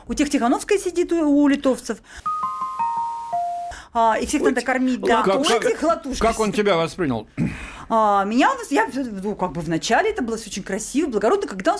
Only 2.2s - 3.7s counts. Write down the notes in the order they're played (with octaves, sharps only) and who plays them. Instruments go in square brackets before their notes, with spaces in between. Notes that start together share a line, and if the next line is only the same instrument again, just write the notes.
[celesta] D#6
C6
C6
A#5
A#5
F5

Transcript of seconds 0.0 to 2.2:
У тех Тихановская сидит у, у литовцев,